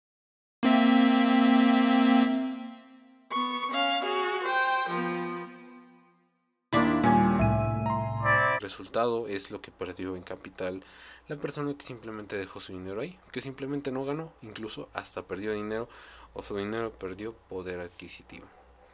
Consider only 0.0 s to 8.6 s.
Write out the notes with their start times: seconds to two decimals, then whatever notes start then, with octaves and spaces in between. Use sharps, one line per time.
0.63 A#3 C4 E5
3.32 B3 C#6
3.72 C#4 F5
4.03 F#4 G#4
4.44 C5 G5
4.89 F3 B3
6.73 D#2 A#3 D4 E4 D5 C6 B6
7.04 D#2 A#2 G3 C#4
7.39 C2 A2 E5 G#5 D#7
7.86 A#5 C6
8.24 C4 E4 D5